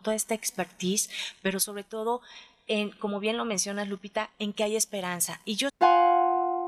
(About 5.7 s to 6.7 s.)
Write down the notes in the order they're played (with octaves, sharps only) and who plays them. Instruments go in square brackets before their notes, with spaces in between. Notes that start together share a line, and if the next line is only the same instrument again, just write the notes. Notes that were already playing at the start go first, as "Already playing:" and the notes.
[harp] F4 F5 F#5 G#5 C6